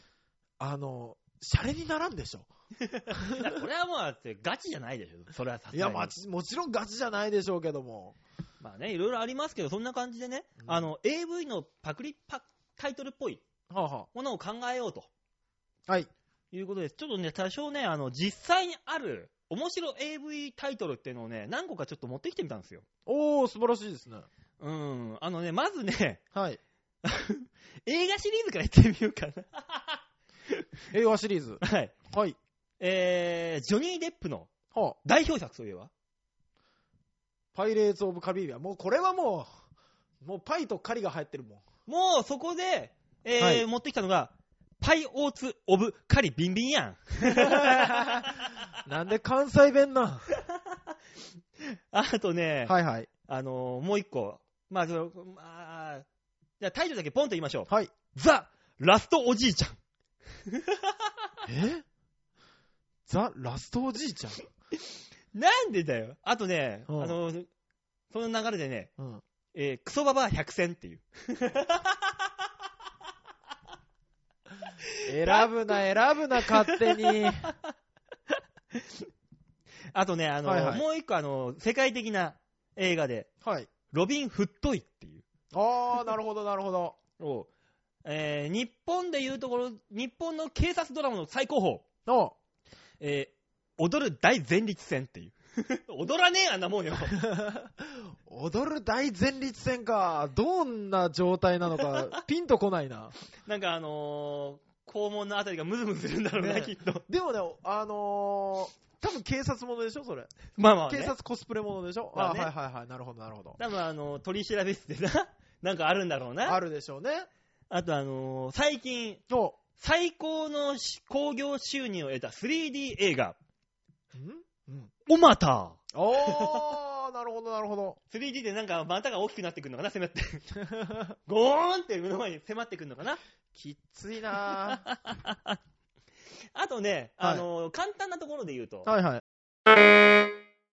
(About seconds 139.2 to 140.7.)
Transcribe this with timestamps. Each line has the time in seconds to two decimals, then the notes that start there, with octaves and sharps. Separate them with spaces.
139.67 A3
139.76 G#3